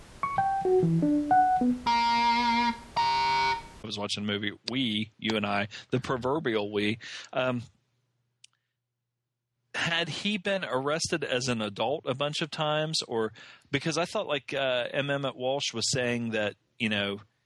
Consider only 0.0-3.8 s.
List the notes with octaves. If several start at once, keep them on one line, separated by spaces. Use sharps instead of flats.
C#6
G5
F#4
E3
D4
F#5
B3
A#3
G4 A#5